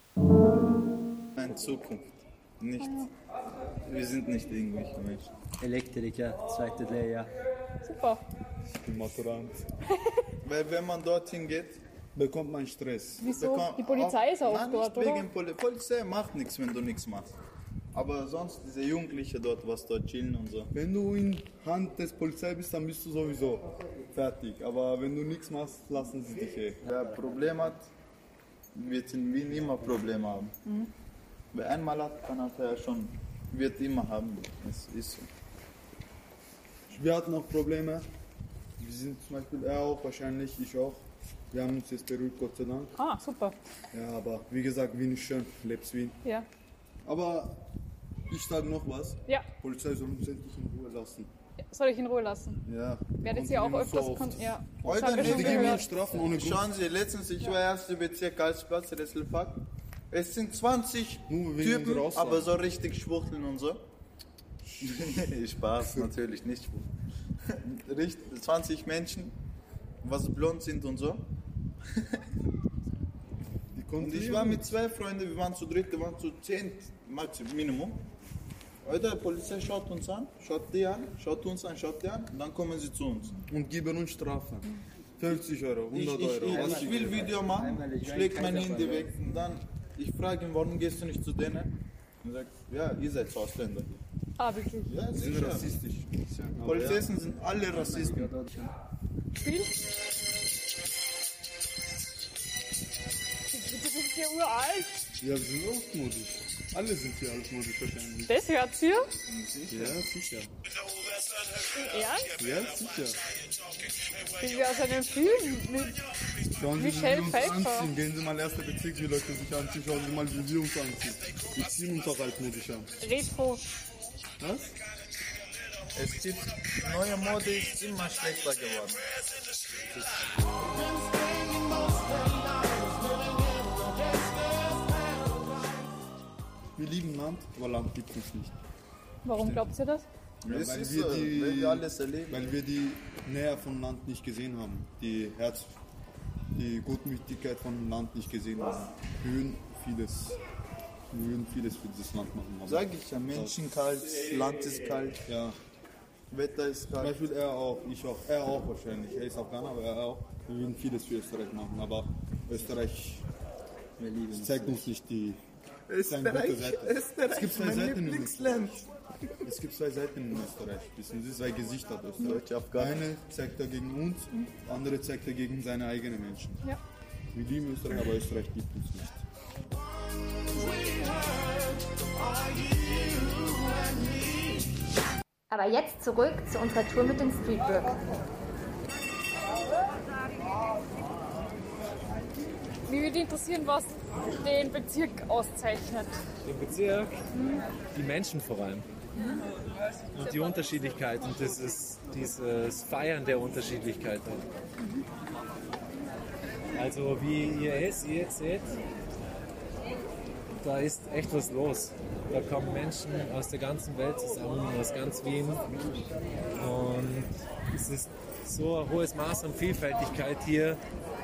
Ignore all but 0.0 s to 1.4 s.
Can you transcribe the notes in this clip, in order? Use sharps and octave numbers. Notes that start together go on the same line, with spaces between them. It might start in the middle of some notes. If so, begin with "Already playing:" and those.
F#2 D3 F3
A3
A#3
A#3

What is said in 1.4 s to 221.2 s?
eine Zukunft. Nicht, wir sind nicht irgendwelche Menschen. Elektriker, zweite Lehrjahr. Super. Ich bin Maturant. Weil wenn man dorthin geht, bekommt man Stress. Wieso? bekommt Die Polizei ist auch Nein, dort, nicht oder? wegen Poli Polizei macht nichts, wenn du nichts machst. Aber sonst diese Jugendliche dort, was dort chillen und so. Wenn du in Hand des Polizei bist, dann bist du sowieso fertig. Aber wenn du nichts machst, lassen sie dich eh. Wer ein Problem hat, wird in Wien immer Probleme haben. Mhm. Wer einmal hat, dann hat er schon, wird immer haben. Es ist so. Wir hatten auch Probleme. Wir sind zum Beispiel, er auch wahrscheinlich, ich auch. Wir haben uns jetzt beruhigt, Gott sei Dank. Ah, super. Ja, aber wie gesagt, Wien ist schön, lebst Wien. Ja. Aber ich sage noch was. Ja. Polizei soll uns endlich in Ruhe lassen. Soll ich in Ruhe lassen? Ja. Werdet ihr auch öfters so kon- ja. Heute haben wir schon nicht gehört. Strafen ohne Grund. Schauen Sie, letztens, ich war erster Bezirk Karlsplatz, Resselpark. Es sind 20 Nur wegen Typen, aber so richtig schwuchteln und so. Spaß, natürlich nicht schwul. Richtig, 20 Menschen, was blond sind und so. Und ich war mit zwei Freunden, wir waren zu dritt, wir waren zu zehn, Maximum, Minimum. Heute, die Polizei schaut uns an, schaut die an, schaut uns an, schaut die an, und dann kommen sie zu uns. Und geben uns Strafen. 50 Euro, 100 Ich, ich, Euro. ich, ich will. Video machen, schlägt mein Handy weg und dann, ich frage ihn, warum gehst du nicht zu denen? Und sagt, ja, ihr seid Ausländer. Ah, wirklich? Ja, Sie sind rassistisch. Polizisten sind alle Rassisten. Spiel? Das ist ja uralt. Ja, wir sind altmodisch. Alle sind hier altmodisch wahrscheinlich. Das hört's ihr? Ja, sicher. Ernst? Ja, sicher. Wie wir aus einem Film mit Schauen Sie, Michelle Pfeiffer. Gehen Sie mal erster Bezirk, wie Leute sich anziehen. Schauen Sie mal, wie wir uns anziehen. Wir ziehen uns auch altmodisch an. Retro. Was? Es gibt, neue Mode ist immer schlechter geworden. Wir lieben Land, aber Land gibt uns nicht. Warum glaubt ihr das? Ja, Es weil, ist wir so, die, wenn wir alles erleben. weil wir die Nähe von Land nicht gesehen haben, die Herz, die Gutmütigkeit von Land nicht gesehen haben. Wir würden vieles, wir würden vieles für dieses Land machen. aber- Sag ich ja, Menschen kalt, Land ist kalt, Ja, Wetter ist zum kalt. Beispiel er auch, ich auch, er auch wahrscheinlich. Er ist Afghaner, aber er auch. Wir würden vieles für Österreich machen, aber Österreich zeigt uns nicht die Österreich, Seite. es gibt Österreich, zwei mein Seiten in Lieblingsland. Es gibt zwei Seiten in Österreich. Wissen Sie, zwei Gesichter hat Österreich. Eine zeigt er gegen uns, andere zeigt er gegen seine eigenen Menschen. Ja. Wir lieben Österreich, aber Österreich liebt uns nicht. Aber jetzt zurück zu unserer Tour mit den Streetworkern. Mich würde interessieren, was den Bezirk auszeichnet. Den Bezirk, die Menschen vor allem. Und die Unterschiedlichkeit und dieses, dieses Feiern der Unterschiedlichkeit. Also wie ihr es jetzt seht, da ist echt was los. Da kommen Menschen aus der ganzen Welt zusammen, aus ganz Wien. Und es ist so ein hohes Maß an Vielfältigkeit hier.